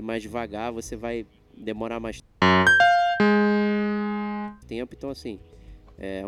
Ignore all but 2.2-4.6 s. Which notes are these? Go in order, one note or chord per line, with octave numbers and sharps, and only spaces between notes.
F#2
G6
F5
G#3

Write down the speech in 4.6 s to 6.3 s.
tempo. Então, assim, é